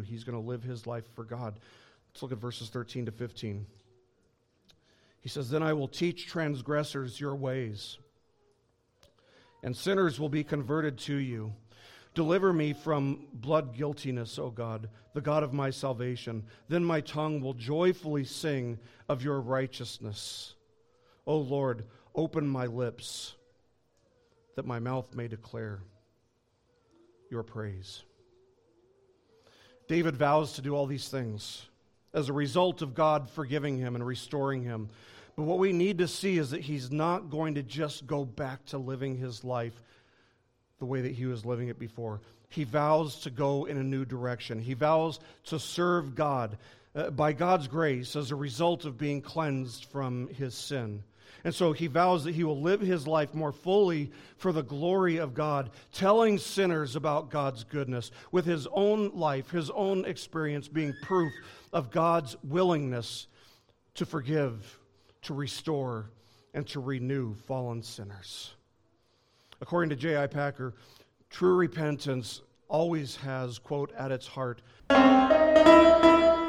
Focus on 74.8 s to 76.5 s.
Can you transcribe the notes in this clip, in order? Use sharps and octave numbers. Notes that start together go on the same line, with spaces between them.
C#4
C4
D#4
D#4
E4
E4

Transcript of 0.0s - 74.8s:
He's going to live his life for God. Let's look at verses 13 to 15. He says, Then I will teach transgressors your ways, and sinners will be converted to you. Deliver me from blood guiltiness, O God, the God of my salvation. Then my tongue will joyfully sing of your righteousness. O Lord, open my lips, that my mouth may declare your praise. David vows to do all these things as a result of God forgiving him and restoring him. But what we need to see is that he's not going to just go back to living his life the way that he was living it before. He vows to go in a new direction. He vows to serve God uh, by God's grace as a result of being cleansed from his sin. And so he vows that he will live his life more fully for the glory of God, telling sinners about God's goodness, with his own life, his own experience being proof of God's willingness to forgive, to restore, and to renew fallen sinners. According to J.I. Packer, true repentance always has, quote, at its heart,